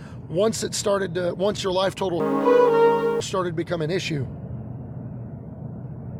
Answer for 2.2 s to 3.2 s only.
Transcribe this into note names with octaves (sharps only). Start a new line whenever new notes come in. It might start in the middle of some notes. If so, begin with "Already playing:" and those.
Already playing: D#3 G#3 C#4
B4
A#4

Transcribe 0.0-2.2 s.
once it started to once your life total